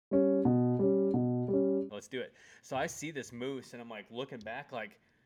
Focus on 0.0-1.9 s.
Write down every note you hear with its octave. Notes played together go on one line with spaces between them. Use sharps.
G3 C#4
B2
G3 C#4
B2
G3
C#4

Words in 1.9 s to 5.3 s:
Let's do it. So I see this moose and I'm like looking back, like,